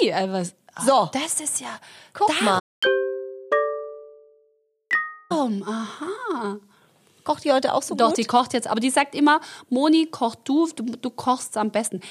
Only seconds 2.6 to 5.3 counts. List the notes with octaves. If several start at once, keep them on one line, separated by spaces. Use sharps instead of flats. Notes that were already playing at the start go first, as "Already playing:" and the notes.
G4 C5 G6 G7
A4 D5 D6 A#6
D#6 A#6 B6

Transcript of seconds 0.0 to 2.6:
Äh, was, So. das ist ja Guck mal.